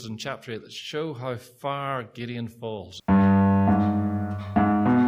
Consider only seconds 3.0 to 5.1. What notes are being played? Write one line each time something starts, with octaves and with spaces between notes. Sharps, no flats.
G2
G#2
G#2
B2